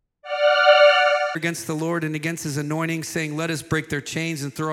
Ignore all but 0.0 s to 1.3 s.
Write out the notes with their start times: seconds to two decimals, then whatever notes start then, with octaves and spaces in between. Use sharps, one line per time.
0.22 D5 F#5 F6